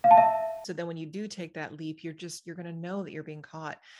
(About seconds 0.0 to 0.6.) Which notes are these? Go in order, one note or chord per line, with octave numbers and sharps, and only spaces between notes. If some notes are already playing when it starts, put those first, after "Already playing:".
F5
A5
E5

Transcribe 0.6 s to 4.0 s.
So then when you do take that leap, you're just, you're going to know that you're being caught.